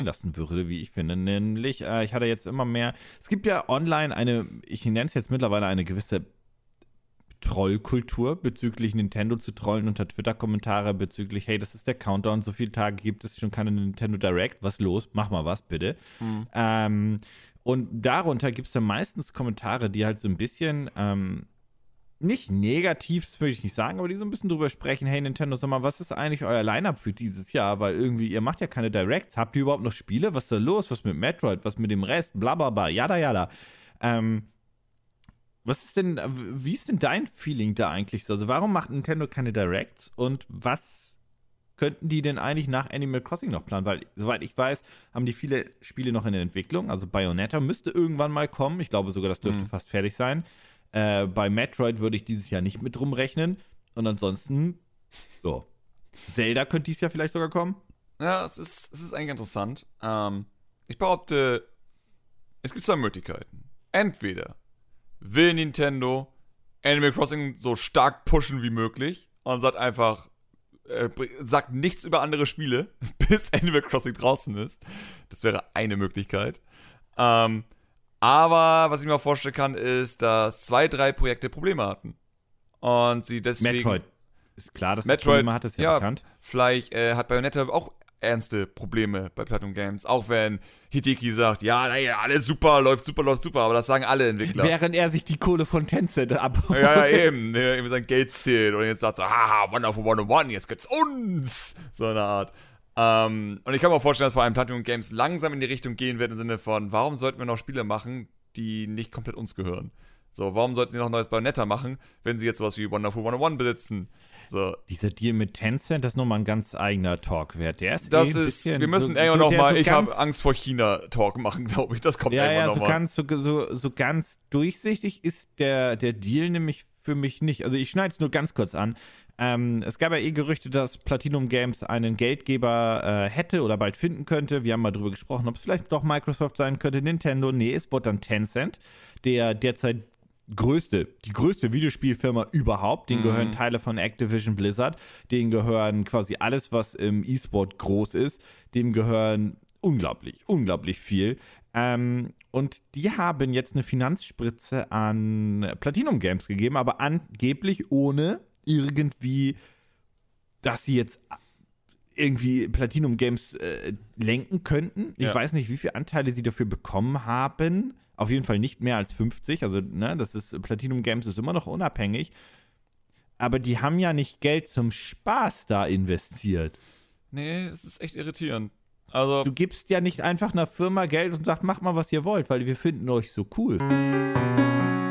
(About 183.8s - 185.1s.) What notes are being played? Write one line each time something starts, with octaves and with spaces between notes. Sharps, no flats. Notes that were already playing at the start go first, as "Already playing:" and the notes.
Already playing: C#3
C#4
G4
B2
C#4
F#3